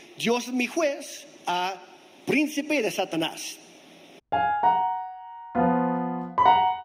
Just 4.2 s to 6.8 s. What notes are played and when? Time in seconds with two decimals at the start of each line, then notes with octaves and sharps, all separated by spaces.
4.32 F5 G#5
4.63 F#5 A#5
5.55 F3 B3 F4
6.38 B5
6.45 F#5 A#5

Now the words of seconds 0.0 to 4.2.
Dios es mi juez a príncipe de Satanás.